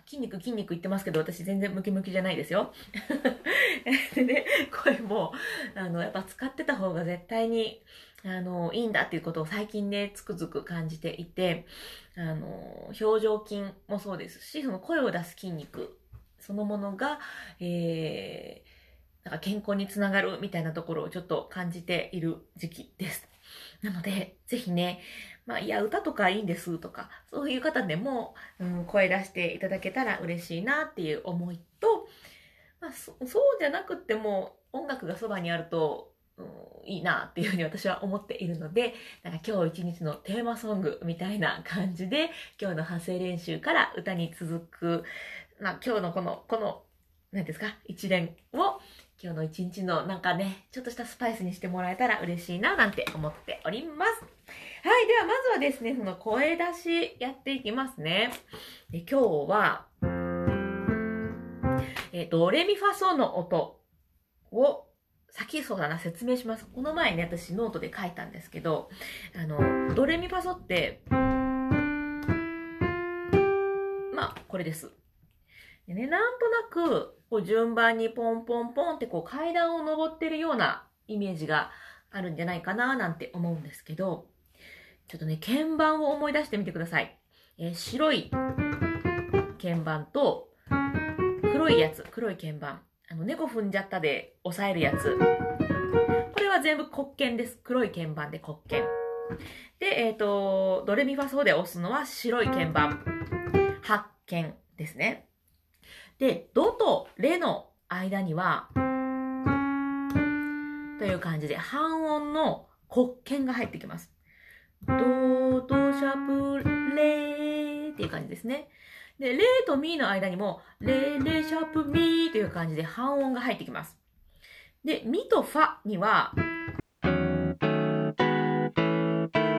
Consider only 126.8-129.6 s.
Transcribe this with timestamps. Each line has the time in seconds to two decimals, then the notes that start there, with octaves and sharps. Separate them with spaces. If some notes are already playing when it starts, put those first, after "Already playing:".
127.04 E2 D#3 F#3 C#4
127.62 D#3 F#3 A3 C#4
128.20 D#3 G#3 B3 F#4 B4
128.78 E3 A3 C#4
129.35 D#3 A3 E4